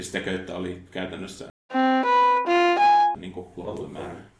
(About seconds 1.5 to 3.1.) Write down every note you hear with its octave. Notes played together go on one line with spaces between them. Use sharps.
C4
B4
F4
G#5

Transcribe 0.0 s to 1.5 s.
sitä köyttä oli käytännössä